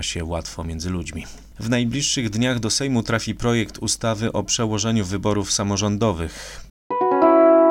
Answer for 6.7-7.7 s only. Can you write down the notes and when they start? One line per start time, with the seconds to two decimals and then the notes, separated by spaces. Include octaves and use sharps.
6.90 B4
7.01 F#4
7.11 C#4
7.22 E4